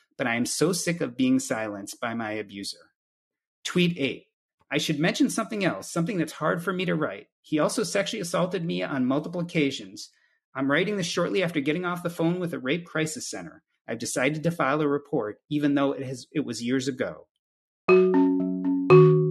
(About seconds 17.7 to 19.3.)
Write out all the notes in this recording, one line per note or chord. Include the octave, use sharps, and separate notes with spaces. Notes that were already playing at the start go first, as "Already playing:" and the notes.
F#3 F#4
C#4
F#3
C#4
D#3 F#4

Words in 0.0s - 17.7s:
but I am so sick of being silenced by my abuser. Tweet 8. I should mention something else, something that's hard for me to write. He also sexually assaulted me on multiple occasions. I'm writing this shortly after getting off the phone with a rape crisis center. I've decided to file a report, even though it has it was years ago.